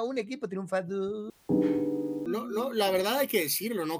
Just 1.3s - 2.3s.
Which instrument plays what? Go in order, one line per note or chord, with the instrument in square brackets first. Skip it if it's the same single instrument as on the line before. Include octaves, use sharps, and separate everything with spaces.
[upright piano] D3 G3 B3 D#4 G#4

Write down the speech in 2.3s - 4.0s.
No, no, la verdad hay que decirlo, ¿no?